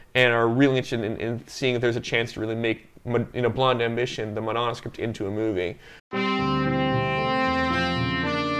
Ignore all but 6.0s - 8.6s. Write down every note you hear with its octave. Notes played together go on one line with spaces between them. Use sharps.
G3 C4
D2
E3 C4
C3
A3
E2
F3 C4
C#3
A#3 D4